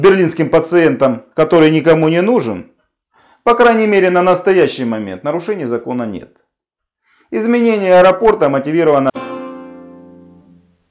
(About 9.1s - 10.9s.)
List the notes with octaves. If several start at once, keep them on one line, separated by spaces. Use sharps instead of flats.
F2 G3 C4 D4 F4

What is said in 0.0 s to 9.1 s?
берлинским пациентом, который никому не нужен, по крайней мере, на настоящий момент нарушений закона нет. Изменение аэропорта мотивировано